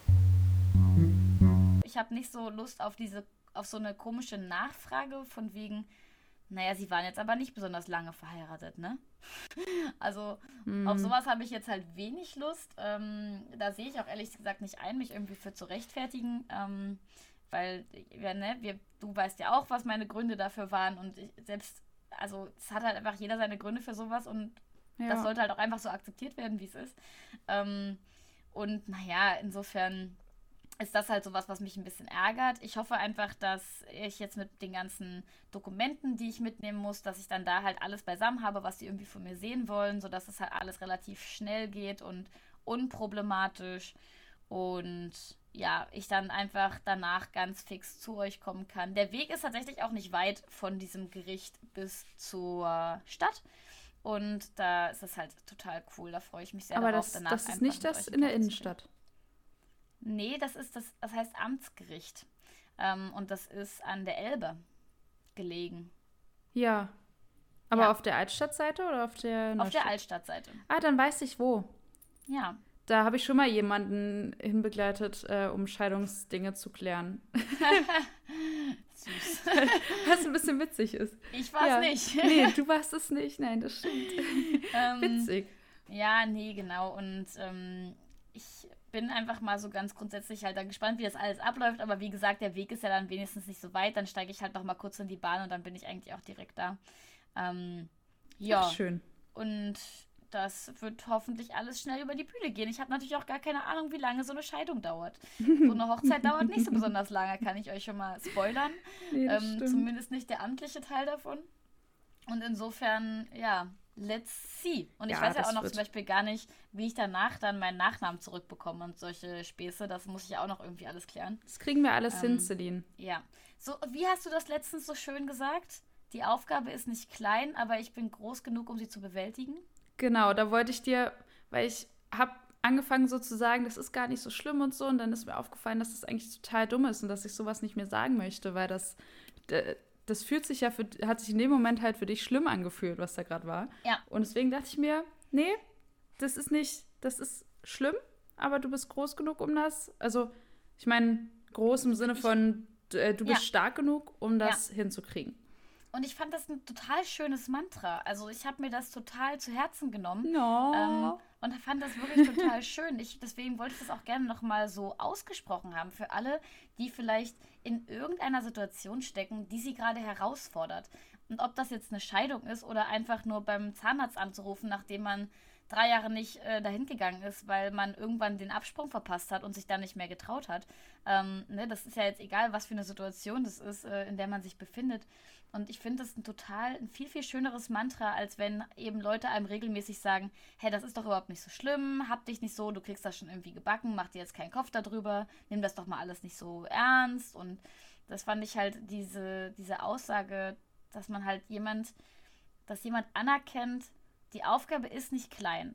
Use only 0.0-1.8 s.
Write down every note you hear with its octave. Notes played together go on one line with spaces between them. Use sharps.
F#2
F#2
E3
F#2 F#3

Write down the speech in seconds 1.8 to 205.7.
Ich habe nicht so Lust auf diese, auf so eine komische Nachfrage von wegen, naja, sie waren jetzt aber nicht besonders lange verheiratet, ne? Also mhm. auf sowas habe ich jetzt halt wenig Lust. Ähm, da sehe ich auch ehrlich gesagt nicht ein, mich irgendwie für zu rechtfertigen. Ähm, weil, ja, ne, wir, du weißt ja auch, was meine Gründe dafür waren und ich, selbst also es hat halt einfach jeder seine Gründe für sowas und ja. das sollte halt auch einfach so akzeptiert werden, wie es ist. Ähm, und naja, insofern ist das halt sowas, was mich ein bisschen ärgert. Ich hoffe einfach, dass ich jetzt mit den ganzen Dokumenten, die ich mitnehmen muss, dass ich dann da halt alles beisammen habe, was die irgendwie von mir sehen wollen, sodass es halt alles relativ schnell geht und unproblematisch. Und ja, ich dann einfach danach ganz fix zu euch kommen kann. Der Weg ist tatsächlich auch nicht weit von diesem Gericht bis zur Stadt. Und da ist es halt total cool. Da freue ich mich sehr Aber darauf. Aber das, das ist nicht das in der Innenstadt. Nee, das ist das, das heißt Amtsgericht. Ähm, und das ist an der Elbe gelegen. Ja. Aber ja. auf der Altstadtseite oder auf der Neustadt? Auf der Altstadtseite. Ah, dann weiß ich wo. Ja. Da habe ich schon mal jemanden hinbegleitet, äh, um Scheidungsdinge zu klären. Süß. Was ein bisschen witzig ist. Ich war es ja. nicht. nee, du warst es nicht. Nein, das stimmt. Ähm, Witzig. Ja, nee, genau. Und ähm, ich bin einfach mal so ganz grundsätzlich halt dann gespannt, wie das alles abläuft. Aber wie gesagt, der Weg ist ja dann wenigstens nicht so weit. Dann steige ich halt noch mal kurz in die Bahn und dann bin ich eigentlich auch direkt da. Ähm, ja. Ach, schön. Und das wird hoffentlich alles schnell über die Bühne gehen. Ich habe natürlich auch gar keine Ahnung, wie lange so eine Scheidung dauert. So eine Hochzeit dauert nicht so besonders lange, kann ich euch schon mal spoilern. Nee, ähm, zumindest nicht der amtliche Teil davon. Und insofern, ja, let's see. Und ich ja, weiß ja auch noch zum Beispiel gar nicht, wie ich danach dann meinen Nachnamen zurückbekomme und solche Späße. Das muss ich ja auch noch irgendwie alles klären. Das kriegen wir alles ähm, hin, Celine. Ja. So, wie hast du das letztens so schön gesagt? Die Aufgabe ist nicht klein, aber ich bin groß genug, um sie zu bewältigen. Genau, da wollte ich dir, weil ich habe angefangen so zu sagen, das ist gar nicht so schlimm und so. Und dann ist mir aufgefallen, dass das eigentlich total dumm ist und dass ich sowas nicht mehr sagen möchte, weil das, das fühlt sich ja für, hat sich in dem Moment halt für dich schlimm angefühlt, was da gerade war. Ja. Und deswegen dachte ich mir, nee, das ist nicht, das ist schlimm, aber du bist groß genug, um das. Also, ich meine, groß im Sinne von, äh, du bist ja. stark genug, um das ja. hinzukriegen. Und ich fand das ein total schönes Mantra. Also ich habe mir das total zu Herzen genommen. No. Ähm, und fand das wirklich total schön. Ich, deswegen wollte ich das auch gerne nochmal so ausgesprochen haben für alle, die vielleicht in irgendeiner Situation stecken, die sie gerade herausfordert. Und ob das jetzt eine Scheidung ist oder einfach nur beim Zahnarzt anzurufen, nachdem man drei Jahre nicht äh, dahin gegangen ist, weil man irgendwann den Absprung verpasst hat und sich dann nicht mehr getraut hat. Ähm, ne, das ist ja jetzt egal, was für eine Situation das ist, äh, in der man sich befindet. Und ich finde das ein total, ein viel, viel schöneres Mantra, als wenn eben Leute einem regelmäßig sagen, hey, das ist doch überhaupt nicht so schlimm, hab dich nicht so, du kriegst das schon irgendwie gebacken, mach dir jetzt keinen Kopf darüber, nimm das doch mal alles nicht so ernst. Und das fand ich halt diese, diese Aussage, dass man halt jemand, dass jemand anerkennt, die Aufgabe ist nicht klein.